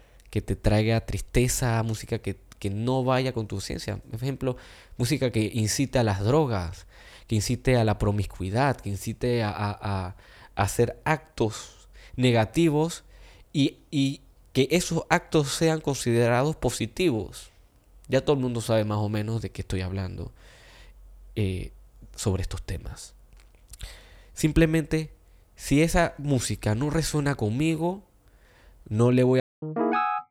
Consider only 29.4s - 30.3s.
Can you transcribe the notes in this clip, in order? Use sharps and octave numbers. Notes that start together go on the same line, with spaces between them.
D#3
A#3 D#4 E4 G#4
F#5 G#5 D#6 E6